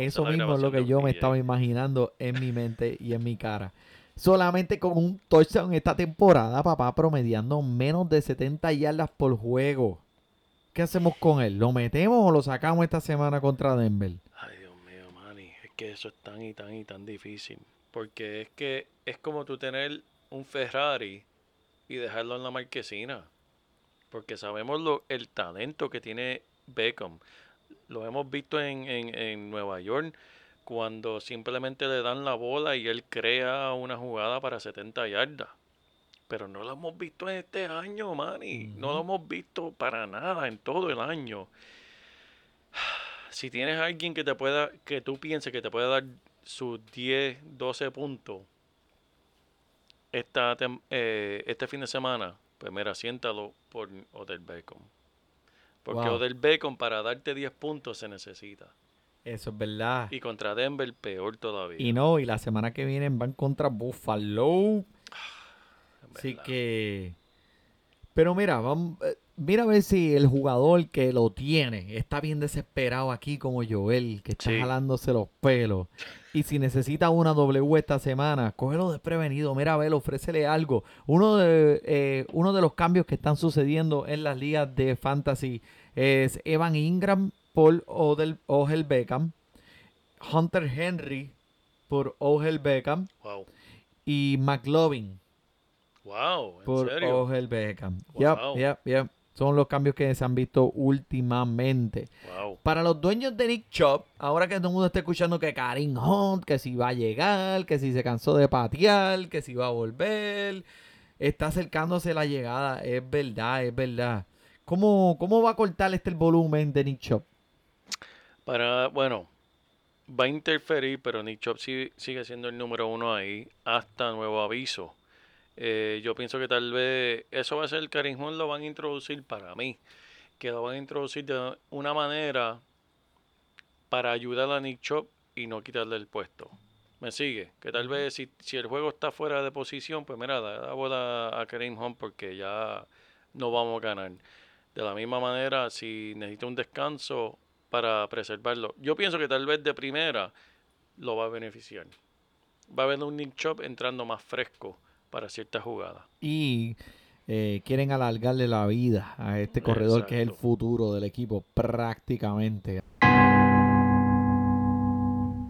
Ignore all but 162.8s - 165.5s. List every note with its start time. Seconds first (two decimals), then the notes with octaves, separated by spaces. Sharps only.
163.02 C2 G2 B3 G#5 C6 B6